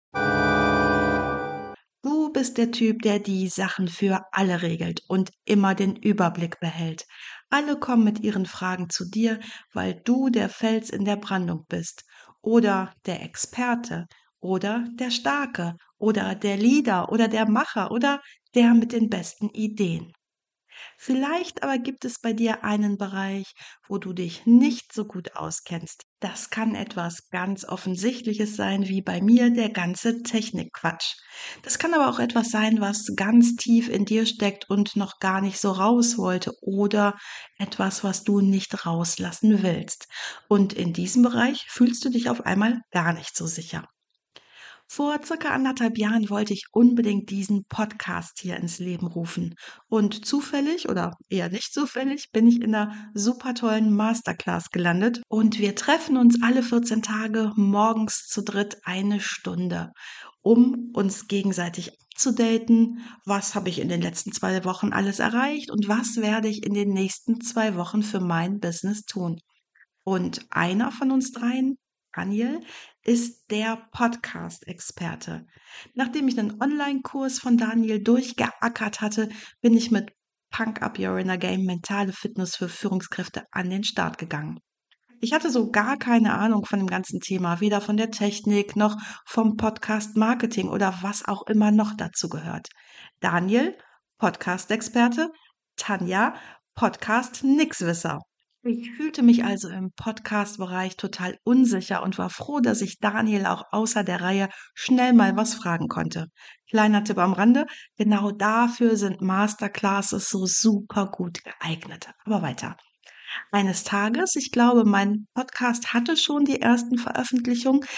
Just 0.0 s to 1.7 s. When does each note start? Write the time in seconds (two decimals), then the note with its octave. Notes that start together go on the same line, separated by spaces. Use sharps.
0.15 D2 G#2 C#3 B4 G5 D6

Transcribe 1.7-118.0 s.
Du bist der Typ, der die Sachen für alle regelt und immer den Überblick behält. Alle kommen mit ihren Fragen zu dir, weil du der Fels in der Brandung bist oder der Experte oder der Starke oder der Leader oder der Macher oder der mit den besten Ideen. Vielleicht aber gibt es bei dir einen Bereich, wo du dich nicht so gut auskennst. Das kann etwas ganz Offensichtliches sein, wie bei mir der ganze Technikquatsch. Das kann aber auch etwas sein, was ganz tief in dir steckt und noch gar nicht so raus wollte oder etwas, was du nicht rauslassen willst. Und in diesem Bereich fühlst du dich auf einmal gar nicht so sicher. Vor circa anderthalb Jahren wollte ich unbedingt diesen Podcast hier ins Leben rufen. Und zufällig oder eher nicht zufällig bin ich in einer super tollen Masterclass gelandet. Und wir treffen uns alle 14 Tage morgens zu dritt eine Stunde, um uns gegenseitig abzudaten. Was habe ich in den letzten zwei Wochen alles erreicht und was werde ich in den nächsten zwei Wochen für mein Business tun? Und einer von uns dreien, Daniel ist der Podcast-Experte. Nachdem ich einen Online-Kurs von Daniel durchgeackert hatte, bin ich mit Punk Up Your Inner Game mentale Fitness für Führungskräfte an den Start gegangen. Ich hatte so gar keine Ahnung von dem ganzen Thema, weder von der Technik noch vom Podcast Marketing oder was auch immer noch dazu gehört. Daniel, Podcast-Experte, Tanja, Podcast-Nixwisser. Ich fühlte mich also im Podcast-Bereich total unsicher und war froh, dass ich Daniel auch außer der Reihe schnell mal was fragen konnte. Kleiner Tipp am Rande, genau dafür sind Masterclasses so super gut geeignet. Aber weiter. Eines Tages, ich glaube, mein Podcast hatte schon die ersten Veröffentlichungen,